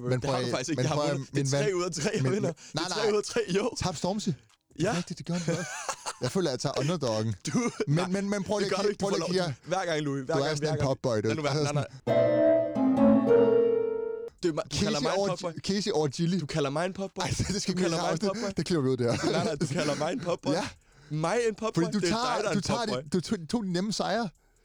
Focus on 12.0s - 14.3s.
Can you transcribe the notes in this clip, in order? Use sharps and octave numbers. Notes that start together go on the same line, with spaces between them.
D#4 C5 D5 E5
F3 G#3 C4
A3 C4 C#4
A4 A#4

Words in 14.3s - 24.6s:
Du, du kalder mig en popboy. Casey over Gilly. Du kalder mig en popboy. Ej, det skal du kalder mig en popboy. Det, klipper vi ud der. Nej, nej, du kalder mig en popboy. Ja. Mig en popboy? Fordi du er tager, er du tager du tog de nemme sejre.